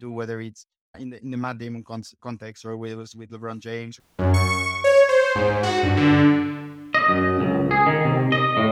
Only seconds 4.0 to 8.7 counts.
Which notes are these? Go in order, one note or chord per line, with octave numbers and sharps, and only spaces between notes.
F#2
C#6
C#5
C5
G#2
F#4
G2
D3
D#5
F#2
C#2
G#4
D#3
C3
D#5
A2